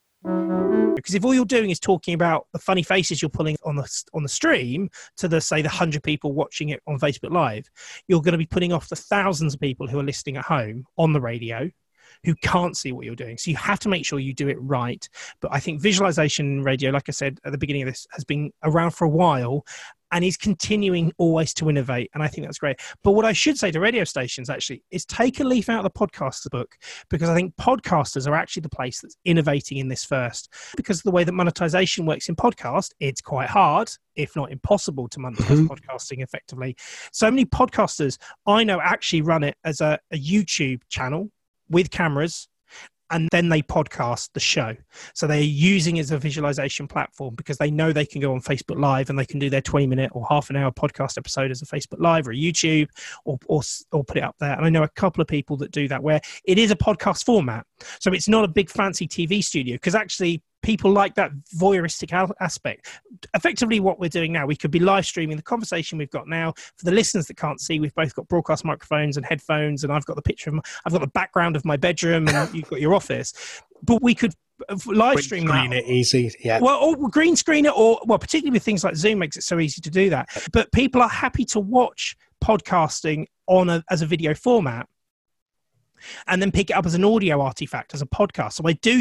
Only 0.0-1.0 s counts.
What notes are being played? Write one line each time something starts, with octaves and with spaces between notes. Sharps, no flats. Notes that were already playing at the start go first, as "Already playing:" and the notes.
F#3 E4
F#3
F#4
E4 G4
A3 F#4
E4 G4